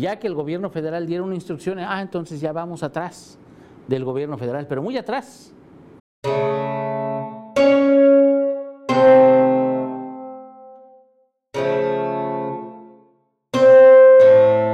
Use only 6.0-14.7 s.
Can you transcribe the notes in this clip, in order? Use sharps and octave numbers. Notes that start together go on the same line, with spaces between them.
C#3 A3
C#4 C#5
C3 D#3 A3 C4 C5
C#3 F3 A3
C4 C5
A2 A3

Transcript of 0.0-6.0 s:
ya que el gobierno federal diera una instrucción, ah, entonces ya vamos atrás del gobierno federal, pero muy atrás,